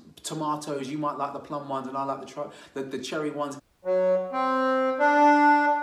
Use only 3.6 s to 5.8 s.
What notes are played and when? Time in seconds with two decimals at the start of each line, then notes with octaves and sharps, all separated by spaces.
3.85 F#3
4.32 C4
4.99 D4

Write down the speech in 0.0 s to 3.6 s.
tomatoes, you might like the plum ones and I like the, the, the cherry ones.